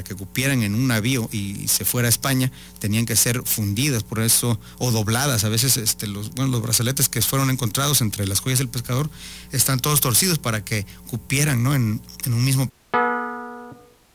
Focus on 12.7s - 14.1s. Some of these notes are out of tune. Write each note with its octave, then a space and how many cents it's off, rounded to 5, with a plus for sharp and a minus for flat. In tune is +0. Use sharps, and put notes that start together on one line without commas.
B3 -35 A4 -45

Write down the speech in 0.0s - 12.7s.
que cupieran en un navío y, se fuera a España, tenían que ser fundidas, por eso, o dobladas. A veces este, los, los brazaletes que fueron encontrados entre las joyas del pescador están todos torcidos para que cupieran en, un mismo